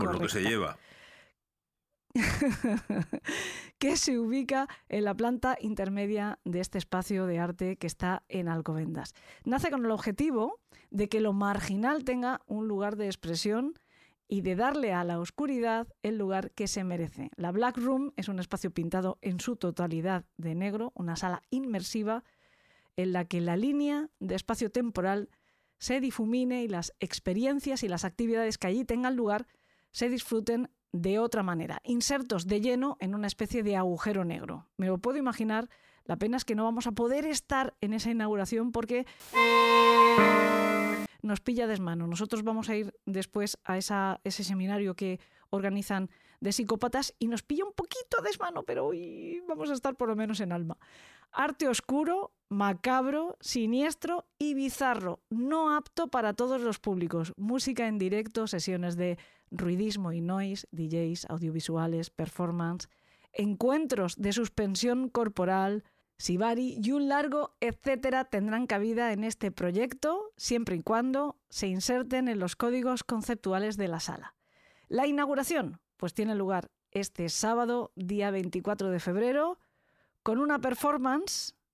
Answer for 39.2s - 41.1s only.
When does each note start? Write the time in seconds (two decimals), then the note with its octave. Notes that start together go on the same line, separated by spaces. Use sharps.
39.36 A#3 C5 C6
40.18 G#3 D4 E5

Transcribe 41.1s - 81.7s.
nos pilla desmano. Nosotros vamos a ir después a ese seminario que organizan de psicópatas y nos pilla un poquito desmano, pero hoy vamos a estar por lo menos en alma. Arte oscuro, macabro, siniestro y bizarro, no apto para todos los públicos. Música en directo, sesiones de ruidismo y noise, DJs, audiovisuales, performance, encuentros de suspensión corporal, Sibari y un largo etcétera tendrán cabida en este proyecto siempre y cuando se inserten en los códigos conceptuales de la sala. La inauguración pues tiene lugar este sábado, día 24 de febrero, con una performance